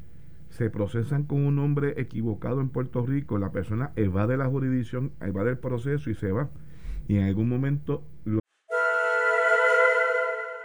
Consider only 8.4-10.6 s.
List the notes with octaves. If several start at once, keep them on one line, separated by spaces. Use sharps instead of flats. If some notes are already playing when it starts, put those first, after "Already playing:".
A4 B4 E5 F6